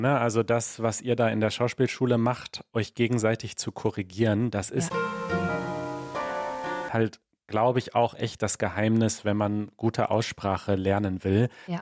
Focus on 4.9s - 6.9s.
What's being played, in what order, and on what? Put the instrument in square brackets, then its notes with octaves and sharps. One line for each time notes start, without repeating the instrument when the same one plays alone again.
[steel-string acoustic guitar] F3 G#3 A5 [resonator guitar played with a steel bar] A#4 C5 [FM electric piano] C6 E6
[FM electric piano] F#2 E3 F#3 [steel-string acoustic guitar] B3 C#4 [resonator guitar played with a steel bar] F4 A#4
[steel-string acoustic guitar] C3 D4 [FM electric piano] D#5 G#5 B5
[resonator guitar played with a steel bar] F#3 A3 D5 [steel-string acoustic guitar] C4 F5 [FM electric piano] C5 A5 A#5
[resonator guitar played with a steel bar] F#3 D4 [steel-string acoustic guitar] F4